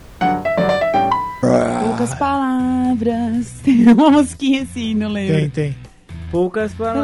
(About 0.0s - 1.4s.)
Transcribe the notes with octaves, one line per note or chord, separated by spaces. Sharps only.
G2 D3 F#3 F#5
E5
G2 D3 F#3 D5
D5
E5
A2 G3 C#4 G5
B5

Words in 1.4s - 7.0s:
Poucas palavras. Tem uma musiquinha assim, não lembro. Tem, tem. Poucas palavras.